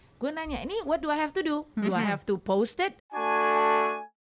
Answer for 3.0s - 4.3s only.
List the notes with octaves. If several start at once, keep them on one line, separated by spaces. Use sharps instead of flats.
A3 D4 F#4 G#5
G#5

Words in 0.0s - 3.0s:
gue nanya ini what do I have to do? Do I have to post it?